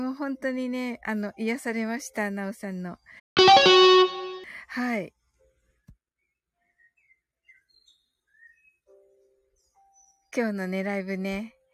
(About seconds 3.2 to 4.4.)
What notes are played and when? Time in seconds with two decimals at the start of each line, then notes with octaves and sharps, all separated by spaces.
3.39 F#4
3.48 G5
3.57 C#5
3.66 F#4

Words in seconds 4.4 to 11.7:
はい。今日のね、ライブね。